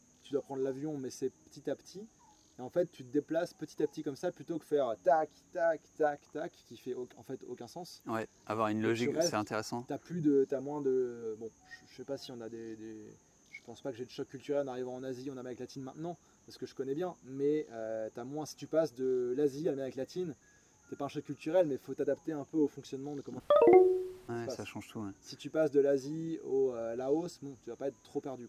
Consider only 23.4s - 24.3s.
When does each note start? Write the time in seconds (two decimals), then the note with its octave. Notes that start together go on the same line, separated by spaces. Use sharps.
23.50 D5
23.56 D#5
23.62 A#4
23.67 F4
23.73 F#4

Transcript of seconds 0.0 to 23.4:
tu dois prendre l'avion, mais c'est petit à petit. Et en fait, tu te déplaces petit à petit comme ça plutôt que faire tac, tac, tac, tac, qui fait en fait aucun sens. Ouais, avoir une logique, c'est intéressant. T'as plus de, as moins de, bon, je sais pas si on a des, je pense pas que j'ai de choc culturel en arrivant en Asie, en Amérique latine maintenant, parce que je connais bien. Mais euh, tu as moins, si tu passes de l'Asie à l'Amérique latine, t'es pas un choc culturel, mais il faut t'adapter un peu au fonctionnement de comment